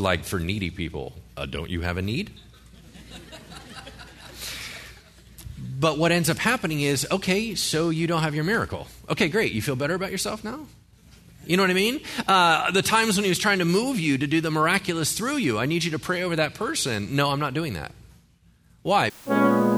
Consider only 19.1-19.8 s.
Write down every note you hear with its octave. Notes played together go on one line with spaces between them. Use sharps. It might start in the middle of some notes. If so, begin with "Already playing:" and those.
A#2 G#3 B3 C#4